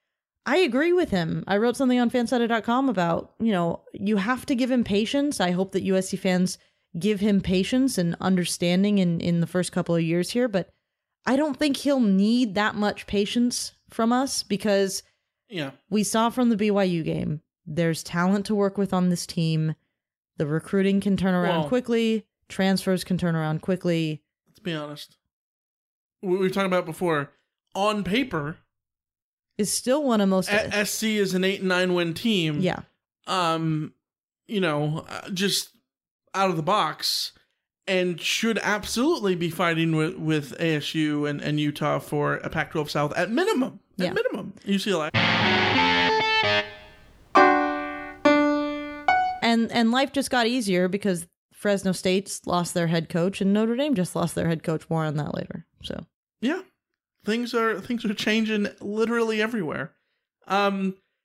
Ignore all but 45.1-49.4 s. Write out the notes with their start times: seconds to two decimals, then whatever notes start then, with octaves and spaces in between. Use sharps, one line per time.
45.15 A2 F3
45.41 G#2 F#3
45.75 C4 A4
46.09 A4
46.21 A4
46.44 D#4 G#4
47.35 D4 F#4 G5 C6 D6
48.25 D4
49.08 F#5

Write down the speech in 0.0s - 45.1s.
I agree with him. I wrote something on fansided.com about, you know, you have to give him patience. I hope that USC fans give him patience and understanding in, in the first couple of years here, but I don't think he'll need that much patience from us because Yeah. we saw from the BYU game, there's talent to work with on this team. The recruiting can turn around Well- quickly, transfers can turn around quickly. Let's be honest. We we were talking about before. On paper, Is still one of most A- SC is an eight and nine win team. Yeah. Um, you know, uh, just out of the box, and should absolutely be fighting with with ASU and, and Utah for a Pac-12 South at minimum. At Yeah. minimum, UCLA.